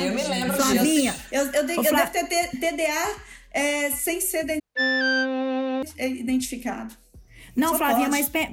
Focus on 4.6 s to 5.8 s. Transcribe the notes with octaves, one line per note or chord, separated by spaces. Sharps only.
C4 A6
G6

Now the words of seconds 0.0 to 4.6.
Eu me lembro Flavinha. Eu, eu, eu, eu Flá... devo ter TDA é, sem ser